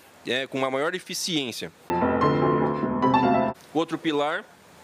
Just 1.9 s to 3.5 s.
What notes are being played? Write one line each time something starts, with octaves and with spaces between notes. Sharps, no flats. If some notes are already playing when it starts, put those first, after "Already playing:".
Already playing: B1 F2 A5
F1
D3 C6
D2
D2
E1
C3 B5
A5
D2 F5
E5